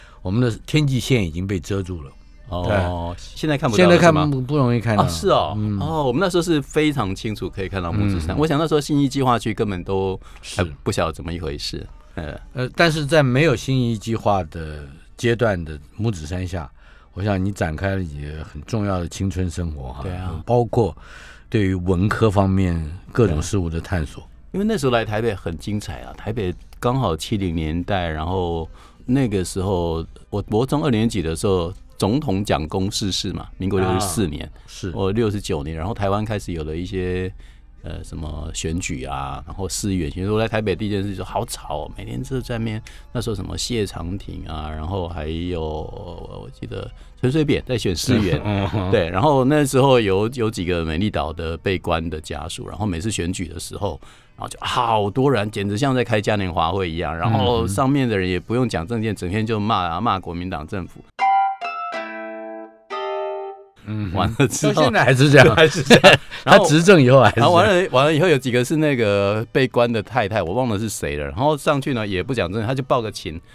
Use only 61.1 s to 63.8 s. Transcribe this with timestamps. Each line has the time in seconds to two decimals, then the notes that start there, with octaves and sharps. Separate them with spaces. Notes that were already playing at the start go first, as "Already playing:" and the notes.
61.19 G5 B5 C6 F6
61.61 F5 E6
61.92 A3 A#3 E4 G5
62.90 G4 A4 D#5 F5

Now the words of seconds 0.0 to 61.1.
我们的天际线已经被遮住了。哦，现在看不到，现在看不不容易看到。是哦，哦，我们那时候是非常清楚可以看到拇指山。我想那时候新一计划区根本都还不晓得怎么一回事。呃呃，但是在没有新一计划的阶段的拇指山下，我想你展开了你很重要的青春生活哈。对啊，包括。对于文科方面各种事物的探索，因为那时候来台北很精彩啊！台北刚好七零年代，然后那个时候我国中二年级的时候，总统蒋公逝世嘛，民国六十四年，是我六十九年，然后台湾开始有了一些。呃，什么选举啊，然后市议员选举，我来台北第一件事就好吵，每天就在面。那时候什么谢长廷啊，然后还有我记得陈水扁在选市议员，对。然后那时候有有几个美丽岛的被关的家属，然后每次选举的时候，然后就好多人，简直像在开嘉年华会一样。然后上面的人也不用讲证件，整天就骂啊骂国民党政府。